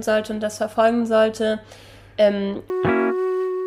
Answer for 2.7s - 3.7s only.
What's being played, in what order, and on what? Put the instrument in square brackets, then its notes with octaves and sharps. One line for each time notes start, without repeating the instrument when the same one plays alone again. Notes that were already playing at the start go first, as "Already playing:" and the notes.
Already playing: [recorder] F#4
[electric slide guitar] E3 G3 A#3 C#4 E4